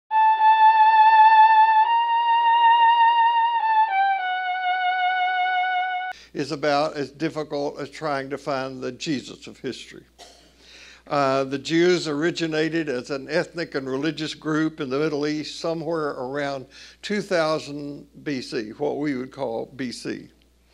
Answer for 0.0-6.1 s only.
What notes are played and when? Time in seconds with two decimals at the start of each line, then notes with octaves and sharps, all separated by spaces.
0.12 A5
0.41 A5
1.87 A#5
3.62 A5
3.91 G5
4.21 F#5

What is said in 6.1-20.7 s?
is about as difficult as trying to find the Jesus of history. Uh, the Jews originated as an ethnic and religious group in the Middle East somewhere around 2000 BC, what we would call BC.